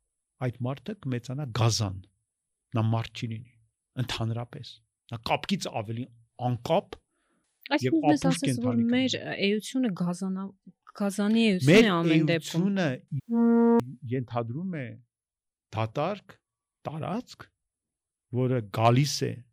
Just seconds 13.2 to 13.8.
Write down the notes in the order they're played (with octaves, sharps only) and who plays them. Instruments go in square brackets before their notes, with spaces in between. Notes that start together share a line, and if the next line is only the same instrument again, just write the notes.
[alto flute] A#3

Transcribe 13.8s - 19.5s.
ենթադրում է դատարկ տարածք որը գալիս է